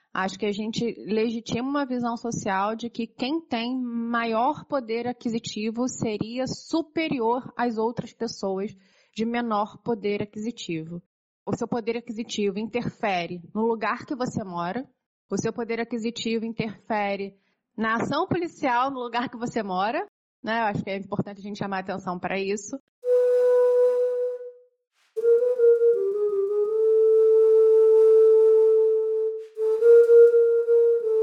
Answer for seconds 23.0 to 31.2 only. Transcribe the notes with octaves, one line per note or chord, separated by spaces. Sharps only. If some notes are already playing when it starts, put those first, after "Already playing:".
B4
A4
A#4
B4
A#4
A#4
G4
G#4
G4
G#4
A4
A4
A#4
A#4
A#4
A#4
A4